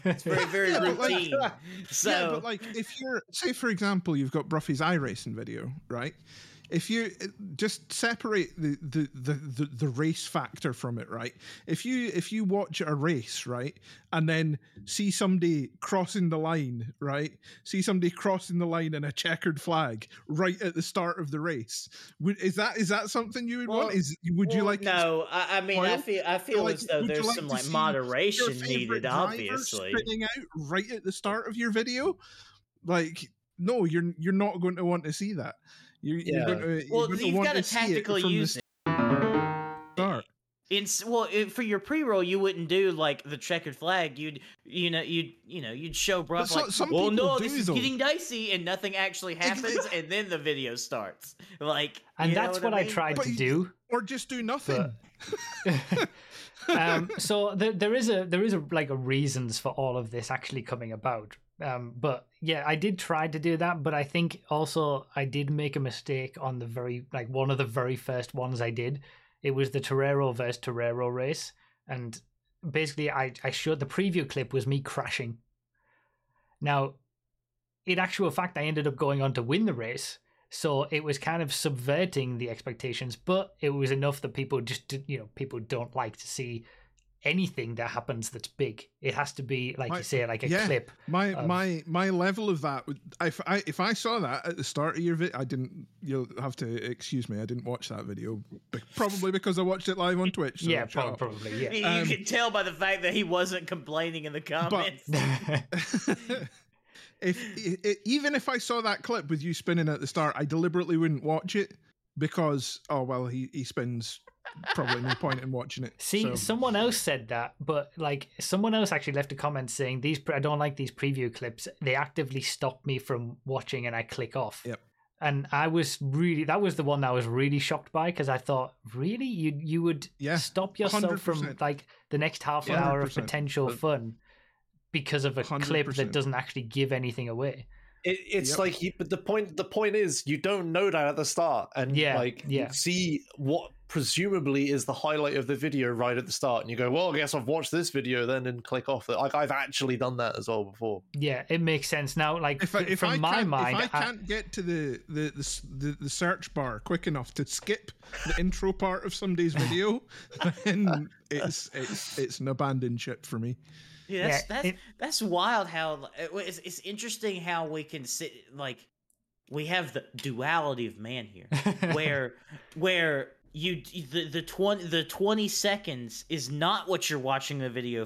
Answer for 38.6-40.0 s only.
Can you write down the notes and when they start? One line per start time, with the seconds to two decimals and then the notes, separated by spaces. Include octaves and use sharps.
38.86 E3
38.98 A#2
39.10 C#3
39.22 A3
39.34 D#3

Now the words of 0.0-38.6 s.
It's very very Yeah, but like- routine. So yeah, but like if you're say for example you've got Broughy's iRacing video, right? If you just separate the, the, the, the, the race factor from it, right? If you if you watch a race, right, and then see somebody crossing the line, right? See somebody crossing the line in a checkered flag right at the start of the race. Would, is that is that something you would Well- want? Is would you like No, I, I mean, I feel I feel Like, as though there's like some like moderation needed. Obviously, spinning out right at the start of your video like no you're you're not going to want to see that you're, you're Yeah. going to, you're Well, going to you've gotta to it tactically from the use it.